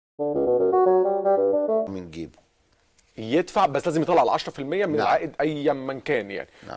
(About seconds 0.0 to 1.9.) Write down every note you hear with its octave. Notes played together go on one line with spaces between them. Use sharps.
D3
C#2
B2
F#2
F#4
F#3
G3
G3
G2
D4
A3